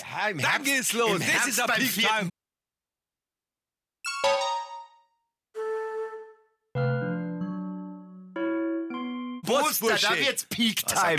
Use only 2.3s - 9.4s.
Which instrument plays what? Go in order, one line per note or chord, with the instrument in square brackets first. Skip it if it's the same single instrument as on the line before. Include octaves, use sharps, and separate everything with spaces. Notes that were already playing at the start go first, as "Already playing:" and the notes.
[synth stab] C#6 F6 E7
C#5 G5 A5 B5 D#6
A#5
[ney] A4
[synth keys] C3 A3 [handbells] B4 F5 F6
[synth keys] F3 [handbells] D4
[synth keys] F#3
[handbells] E4 C#5 [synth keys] F#4
[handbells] B3 C6 [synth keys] D7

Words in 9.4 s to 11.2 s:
Booster, da wird's Peak ja, Time.